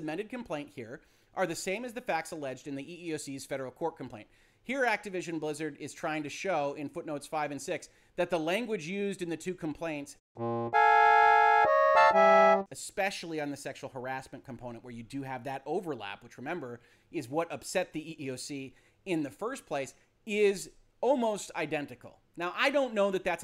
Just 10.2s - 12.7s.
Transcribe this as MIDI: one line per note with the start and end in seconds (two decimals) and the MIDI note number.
10.38 10.67 46
10.74 11.64 69
10.74 11.64 77
10.74 11.64 80
11.64 12.08 73
11.64 12.08 75
11.96 12.10 77
11.96 12.10 81
11.96 12.10 88
12.14 12.60 55
12.14 12.53 76
12.14 12.53 80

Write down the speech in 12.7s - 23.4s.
especially on the sexual harassment component, where you do have that overlap, which remember is what upset the EEOC in the first place, is almost identical. Now, I don't know that that's